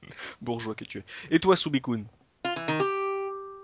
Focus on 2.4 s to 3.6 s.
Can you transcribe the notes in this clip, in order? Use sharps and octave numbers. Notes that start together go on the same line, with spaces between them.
F4
E3
D#3
G4